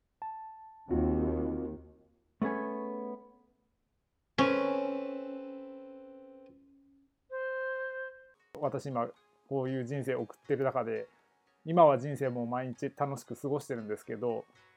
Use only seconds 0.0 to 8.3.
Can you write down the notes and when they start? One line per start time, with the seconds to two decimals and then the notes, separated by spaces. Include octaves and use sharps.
0.22 A5
0.90 D#2 D#3 C4 F4 F#4
2.42 A3 B3 C#4 G#4 C#5
4.38 C4 C#4 A4 B4
7.30 C5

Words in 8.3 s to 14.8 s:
私今こういう人生を送ってる中で今は人生も毎日楽しく過ごしてるんですけど